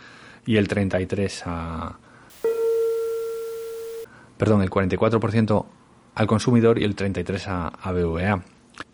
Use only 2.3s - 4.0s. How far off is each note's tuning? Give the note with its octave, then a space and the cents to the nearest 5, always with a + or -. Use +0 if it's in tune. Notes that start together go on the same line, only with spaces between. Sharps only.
A#4 -40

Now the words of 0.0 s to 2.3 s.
y el 33 a,